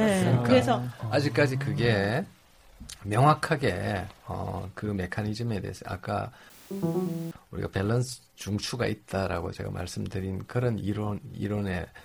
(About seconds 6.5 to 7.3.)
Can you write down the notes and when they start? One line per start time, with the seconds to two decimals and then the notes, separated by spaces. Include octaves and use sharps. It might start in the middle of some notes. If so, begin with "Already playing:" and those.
6.70 G3
6.82 E3
6.94 F#3
7.06 E3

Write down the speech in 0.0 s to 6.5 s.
네, 들었어요. 그래서 아직까지 그게 명확하게 어, 그 메커니즘에 대해서 아까